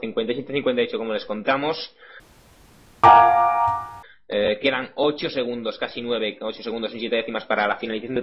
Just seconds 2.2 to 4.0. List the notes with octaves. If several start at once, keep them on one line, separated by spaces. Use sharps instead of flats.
F5 F#5 G#5 A#5 D6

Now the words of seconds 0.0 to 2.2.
57-58 como les contamos.